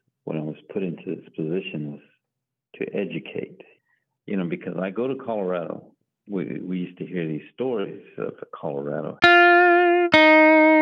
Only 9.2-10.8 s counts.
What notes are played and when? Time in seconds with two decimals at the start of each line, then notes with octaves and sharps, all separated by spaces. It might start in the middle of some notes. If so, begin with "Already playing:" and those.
9.24 F4
10.14 D#4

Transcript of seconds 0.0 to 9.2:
when I was put into this position was to educate. You know, because I go to Colorado we, we used to hear these stories of Colorado,